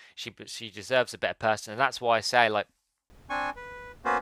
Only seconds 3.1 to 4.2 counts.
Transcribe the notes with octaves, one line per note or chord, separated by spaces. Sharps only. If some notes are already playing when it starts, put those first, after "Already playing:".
C4 D4 G#5 C#6
B4
A#3 B3 C#4 F#4 B4 C5